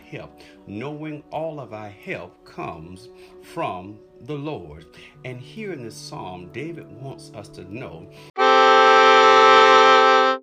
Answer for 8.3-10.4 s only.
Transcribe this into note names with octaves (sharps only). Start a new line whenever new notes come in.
C4 G4 A4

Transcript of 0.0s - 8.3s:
help, knowing all of our help comes from the Lord. And here in this psalm, David wants us to know